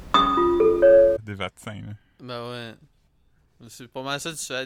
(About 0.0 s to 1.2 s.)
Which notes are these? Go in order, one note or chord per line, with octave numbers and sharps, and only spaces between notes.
C#4 D#6
F4
A4
C#5